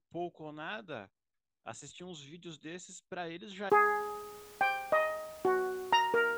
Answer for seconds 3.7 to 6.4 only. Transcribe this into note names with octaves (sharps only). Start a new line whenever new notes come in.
G#4
G5
D#5
F#4
A#5
A#4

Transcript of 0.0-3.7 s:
pouco ou nada, assistir uns vídeos desses, para eles já